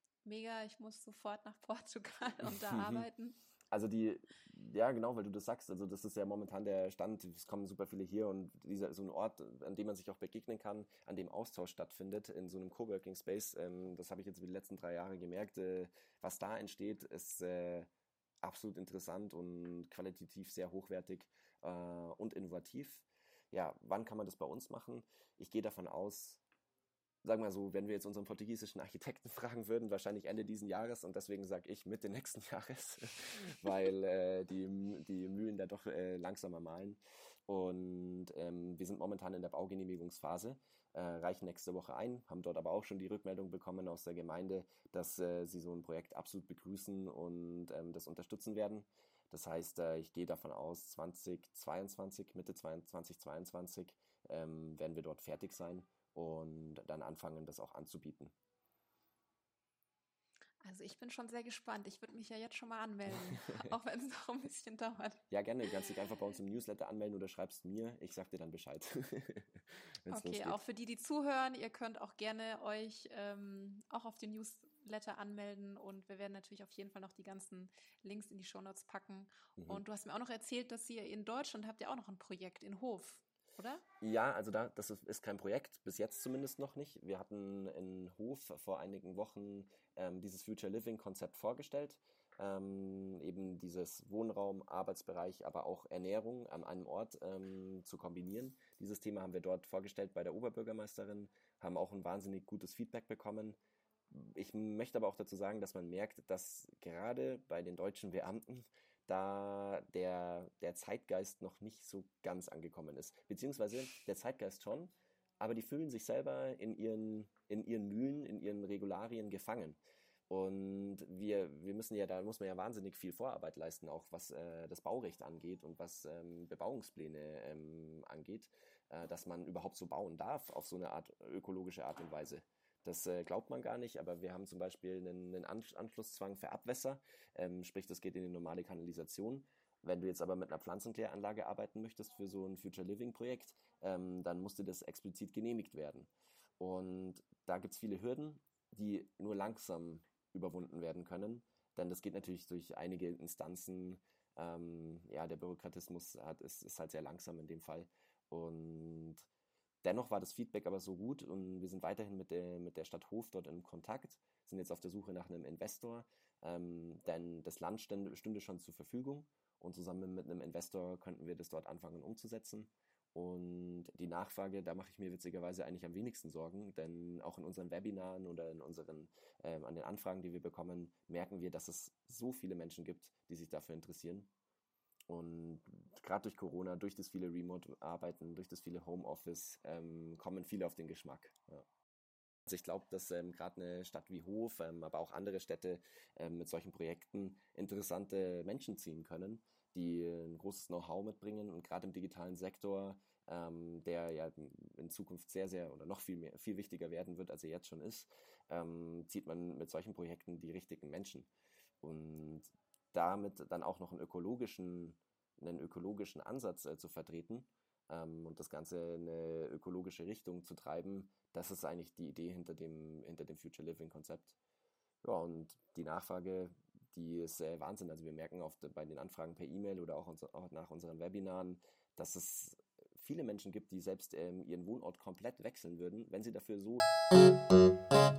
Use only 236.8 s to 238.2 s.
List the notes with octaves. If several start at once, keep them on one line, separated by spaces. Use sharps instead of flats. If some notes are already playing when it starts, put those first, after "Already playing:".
Already playing: E5 G#5
C#3 F#3
F#2
C#3 G#3